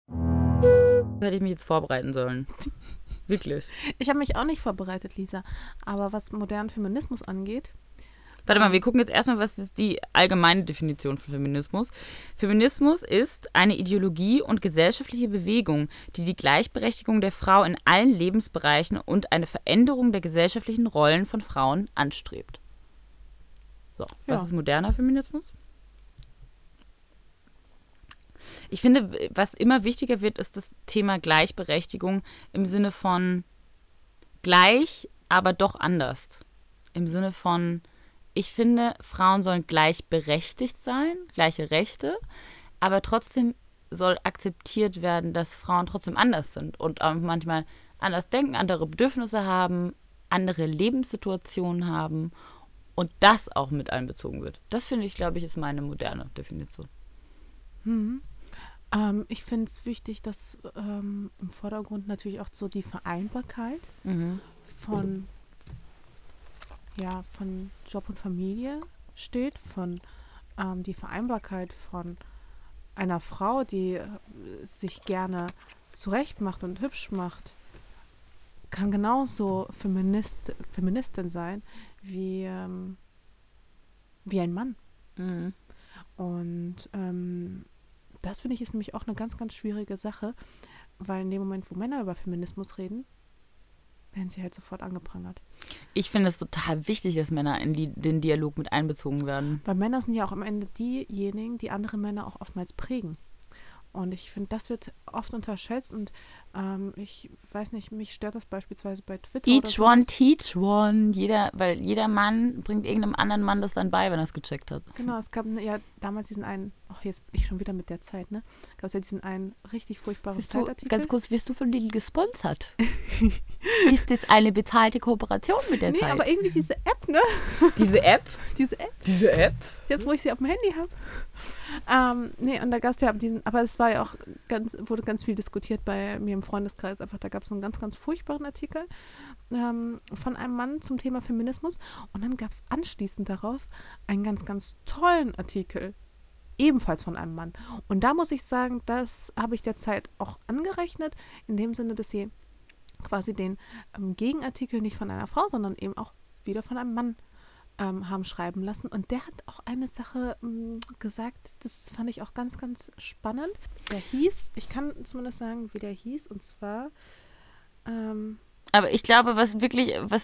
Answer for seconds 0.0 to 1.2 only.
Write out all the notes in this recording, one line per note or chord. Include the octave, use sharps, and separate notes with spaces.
E2 G#2 B2
B4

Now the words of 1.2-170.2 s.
hätte ich mich jetzt vorbereiten sollen. Wirklich. ich habe mich auch nicht vorbereitet, Lisa. Aber was modernen Feminismus angeht, Warte mal, wir gucken jetzt erstmal, was ist die allgemeine Definition von Feminismus. Feminismus ist eine Ideologie und gesellschaftliche Bewegung, die die Gleichberechtigung der Frau in allen Lebensbereichen und eine Veränderung der gesellschaftlichen Rollen von Frauen anstrebt. So, was Ja. ist moderner Feminismus? Ich finde, was immer wichtiger wird, ist das Thema Gleichberechtigung im Sinne von gleich, aber doch anders. Im Sinne von, ich finde, Frauen sollen gleichberechtigt sein, gleiche Rechte, aber trotzdem soll akzeptiert werden, dass Frauen trotzdem anders sind und auch manchmal anders denken, andere Bedürfnisse haben, andere Lebenssituationen haben und das auch mit einbezogen wird. Das finde ich, glaube ich, ist meine moderne Definition. Mhm. Ähm, ich finde es wichtig, dass ähm, im Vordergrund natürlich auch so die Vereinbarkeit Mhm. von, ja, von Job und Familie steht, von ähm, die Vereinbarkeit von einer Frau, die äh, sich gerne zurecht macht und hübsch macht, kann genauso Feminist, Feministin sein wie, ähm, wie ein Mann. Mhm. Und ähm, das finde ich ist nämlich auch eine ganz, ganz schwierige Sache, weil in dem Moment, wo Männer über Feminismus reden, werden sie halt sofort angeprangert. Ich finde es total wichtig, dass Männer in die, den Dialog mit einbezogen werden. Weil Männer sind ja auch am Ende diejenigen, die andere Männer auch oftmals prägen. Und ich finde, das wird oft unterschätzt und ähm, ich weiß nicht, mich stört das beispielsweise bei Twitter. oder Each one, teach one. Jeder, weil jeder Mann bringt irgendeinem anderen Mann das dann bei, wenn er es gecheckt hat. Genau, es gab ja damals diesen einen, ach jetzt bin ich schon wieder mit der Zeit, ne? Gab es ja diesen einen richtig furchtbaren Bist du, Zeitartikel. ganz kurz, wirst du von denen gesponsert? Ist das eine bezahlte Kooperation mit der nee, Zeit? aber irgendwie diese App, ne? Diese App? Diese App. Diese App? Jetzt, wo ich sie auf dem Handy habe. Ähm, nee, und da gab es ja diesen, aber es war ja auch ganz, wurde ganz viel diskutiert bei mir im Freundeskreis. Einfach, da gab es so einen ganz, ganz furchtbaren Artikel ähm, von einem Mann zum Thema Feminismus. Und dann gab es anschließend darauf einen ganz, ganz tollen Artikel. Ebenfalls von einem Mann. Und da muss ich sagen, das habe ich der Zeit auch angerechnet, in dem Sinne, dass sie quasi den ähm, Gegenartikel nicht von einer Frau, sondern eben auch wieder von einem Mann ähm, haben schreiben lassen. Und der hat auch eine Sache ähm, gesagt, das fand ich auch ganz, ganz spannend. Der hieß, ich kann zumindest sagen, wie der hieß, und zwar, ähm, Aber ich glaube, was wirklich, was